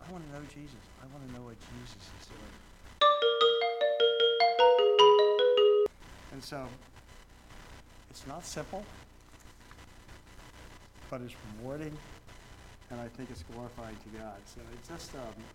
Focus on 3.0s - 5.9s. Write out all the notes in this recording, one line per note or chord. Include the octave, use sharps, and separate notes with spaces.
D5 D6
A#4
A#4 D#6
F5
D5
A#4
A#4
F5
B4 A#5
G#4
G#4 B5
D#5
B4
G#4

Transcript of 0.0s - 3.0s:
I want to know Jesus. I want to know what Jesus is doing.